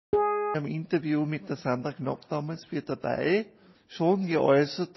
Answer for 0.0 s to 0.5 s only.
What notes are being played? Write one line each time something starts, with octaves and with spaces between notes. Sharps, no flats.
G#4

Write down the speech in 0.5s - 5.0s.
einem Interview mit der Sandra Knopp damals für dabei schon geäußert,